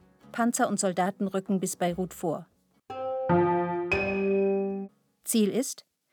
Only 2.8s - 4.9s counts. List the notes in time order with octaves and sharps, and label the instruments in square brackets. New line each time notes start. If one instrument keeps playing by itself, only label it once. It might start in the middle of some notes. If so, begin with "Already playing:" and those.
[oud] C4
[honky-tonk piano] F3
[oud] G3 B3 [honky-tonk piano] D#7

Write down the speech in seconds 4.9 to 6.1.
Ziel ist,